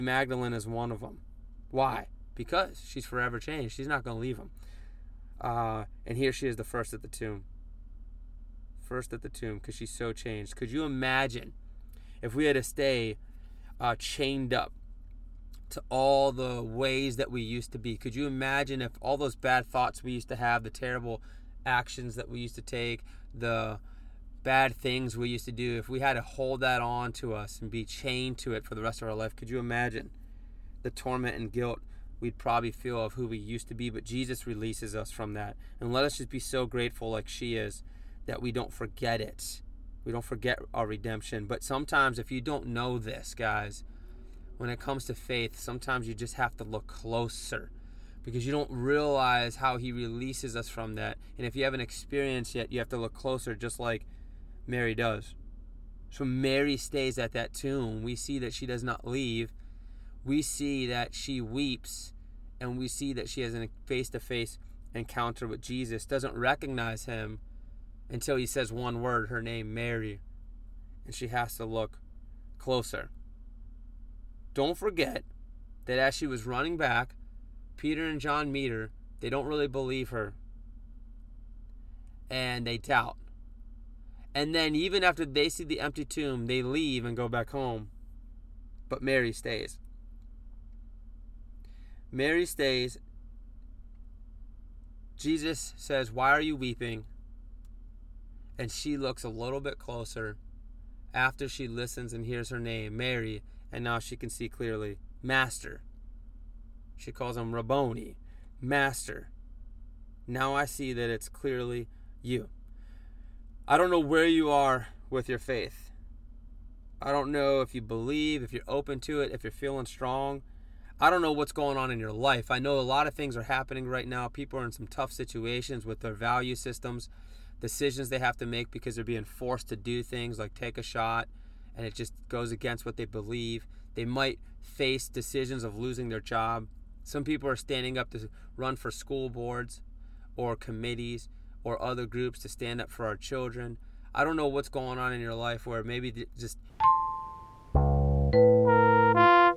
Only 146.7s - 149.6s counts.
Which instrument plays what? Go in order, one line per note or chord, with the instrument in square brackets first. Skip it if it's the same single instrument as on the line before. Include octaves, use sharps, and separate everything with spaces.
[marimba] A5 C6
[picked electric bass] C#2
[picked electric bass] A2 [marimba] B4
[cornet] A#4
F4